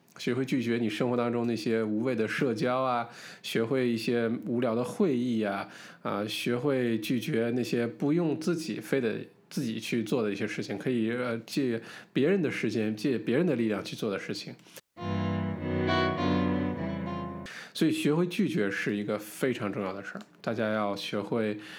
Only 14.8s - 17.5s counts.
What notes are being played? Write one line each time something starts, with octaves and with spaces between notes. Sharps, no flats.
G2 E3 G3 A#3 F4
F#2 D#3 F#3 B3
E4 F#4
F#2 D3 F#3 B3 F4
F2 C#3 E3 G3 E4
F4